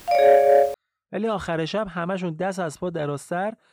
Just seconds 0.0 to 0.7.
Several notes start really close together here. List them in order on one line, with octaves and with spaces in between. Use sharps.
F5 D5 C#5 G#4